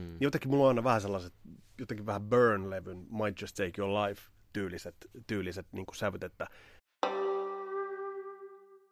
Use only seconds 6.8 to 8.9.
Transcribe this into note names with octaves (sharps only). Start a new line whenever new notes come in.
G3 G4